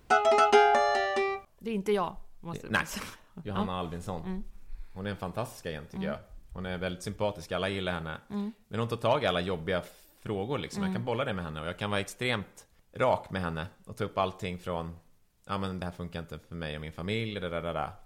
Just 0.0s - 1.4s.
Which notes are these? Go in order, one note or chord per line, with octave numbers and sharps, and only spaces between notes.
G#4 E5 F#5
E5
G#4
E5 F#5
G#4 F5 G5
D5
G4
G4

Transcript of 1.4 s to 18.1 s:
Det är inte jag, måste Nej, säga. Johanna Albinsson. Hon är en fantastisk agent tycker jag. Hon är väldigt sympatisk, alla gillar henne. Men hon tar tag i alla jobbiga frågor liksom. Jag kan bolla det med henne och jag kan vara extremt rak med henne och ta upp allting från Ja men det här funkar inte för mig och min familj, da, da, da, da.